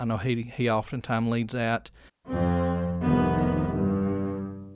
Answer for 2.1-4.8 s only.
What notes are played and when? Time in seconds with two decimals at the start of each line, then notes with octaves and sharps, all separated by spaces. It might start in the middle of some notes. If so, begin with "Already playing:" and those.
2.27 F2 C4
3.01 F1 C2 D#3 B3
3.74 G2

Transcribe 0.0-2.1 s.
I know he he oftentimes leads that.